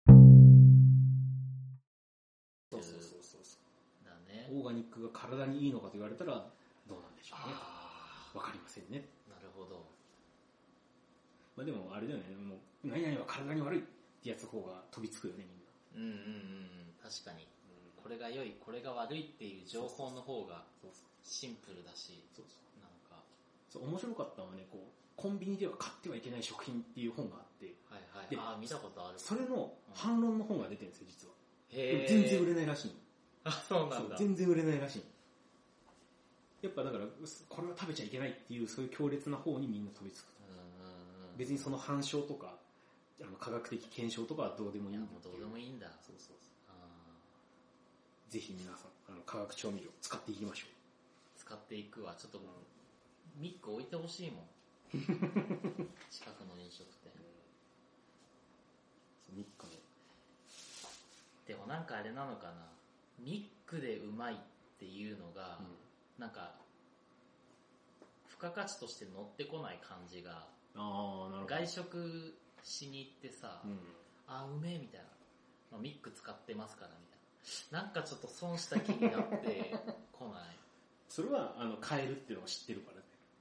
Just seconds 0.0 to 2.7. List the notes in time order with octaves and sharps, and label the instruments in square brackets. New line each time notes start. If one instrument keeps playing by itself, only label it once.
[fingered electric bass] C3 G3